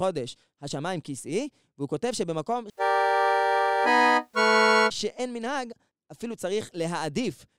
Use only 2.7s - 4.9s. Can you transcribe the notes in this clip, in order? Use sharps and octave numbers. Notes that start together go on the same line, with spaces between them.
G4 A#4 D5
B3 D#4 D#5 G#5 B5
A3 B4 C#6 F6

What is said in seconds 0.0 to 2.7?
חודש, השמיים כיסאי, והוא כותב שבמקום